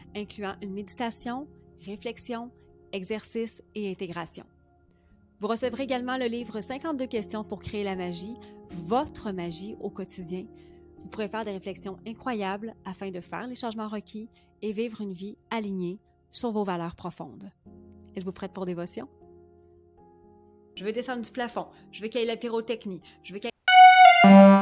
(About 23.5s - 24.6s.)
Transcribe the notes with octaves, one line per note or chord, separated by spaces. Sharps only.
F#5
F5
G3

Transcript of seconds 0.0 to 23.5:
incluant une méditation, réflexion, exercice et intégration. Vous recevrez également le livre 52 questions pour créer la magie, votre magie au quotidien. Vous pourrez faire des réflexions incroyables afin de faire les changements requis et vivre une vie alignée sur vos valeurs profondes. Êtes-vous prête pour dévotion? Je veux descendre du plafond, je veux qu'il y ait la pyrotechnie, je veux qu'il